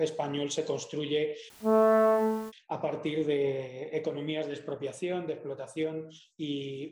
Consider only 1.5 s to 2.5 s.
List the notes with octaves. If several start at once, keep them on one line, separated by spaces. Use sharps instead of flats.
A3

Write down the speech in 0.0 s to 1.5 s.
español se construye